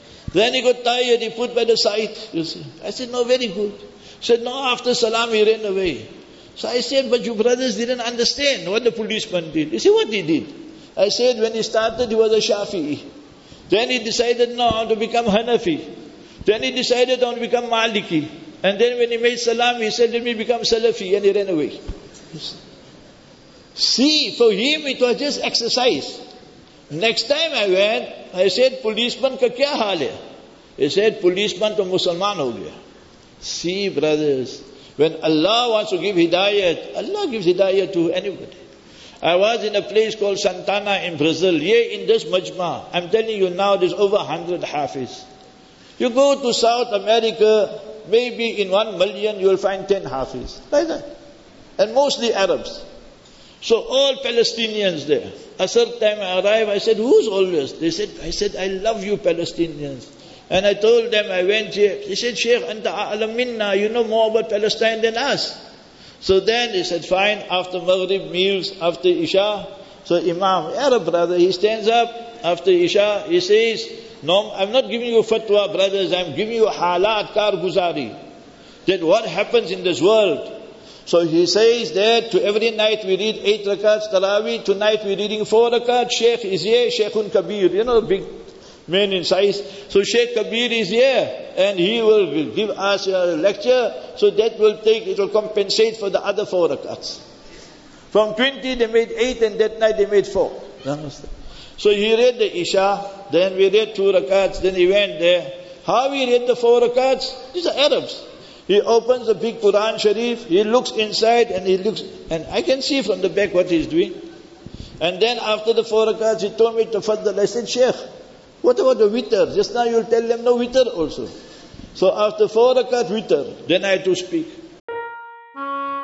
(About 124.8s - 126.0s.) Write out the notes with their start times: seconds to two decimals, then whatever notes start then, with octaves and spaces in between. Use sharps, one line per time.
124.88 A#4
125.56 C#4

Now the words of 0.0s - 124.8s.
Then he got tired, he put by the side, you see. I said, no, very good. He said, no, after salam he ran away. So I said, but you brothers didn't understand what the policeman did. He said, what he did? I said, when he started, he was a Shafi'i. Then he decided now to become Hanafi. Then he decided on to become Maliki. And then when he made salam, he said, let me become Salafi. And he ran away. See, for him it was just exercise. Next time I went, I said, policeman ka kya haal hai? He said, policeman to Musliman ho gaya. See, brothers, when Allah wants to give hidayat, Allah gives hidayat to anybody. I was in a place called Santana in Brazil. Here in this majma, I'm telling you now, there's over 100 hafiz. You go to South America, maybe in one million you will find 10 hafiz. Like that. And mostly Arabs. So all Palestinians there. A certain time I arrived, I said, who's all this? They said, I said, I love you Palestinians. And I told them, I went here. They said, Sheikh, anta a'lam minna, you know more about Palestine than us. So then they said, fine, after Maghrib meals, after Isha. So Imam, Arab brother, he stands up after Isha, he says, no, I'm not giving you fatwa, brothers, I'm giving you halat karguzari. That what happens in this world. So he says that to every night we read eight rakats, Taraweeh, tonight we're reading four rakats, Sheikh is here, Sheikhun Kabir, you know, big man in size. So Sheikh Kabir is here and he will give us a lecture. So that will take, it will compensate for the other four rakats. From 20 they made 8 and that night they made 4. So he read the Isha, then we read 2 rakats, then he went there. How we read the 4 rakats? These are Arabs. He opens the big Quran Sharif, he looks inside and he looks, and I can see from the back what he's doing. And then after the 4 rakats, he told me to faddal. I said, Sheikh, what about the witr? Just now you'll tell them no witr also. So after four rakat witr, then I had to speak.